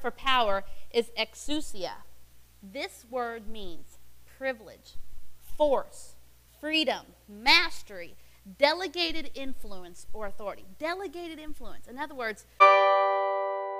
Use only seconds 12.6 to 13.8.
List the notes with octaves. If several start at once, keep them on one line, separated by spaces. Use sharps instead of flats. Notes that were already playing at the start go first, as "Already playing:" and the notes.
Already playing: G4 B4 D5 D6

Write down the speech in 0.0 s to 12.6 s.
for power is exousia. This word means privilege, force, freedom, mastery, delegated influence, or authority. Delegated influence. In other words,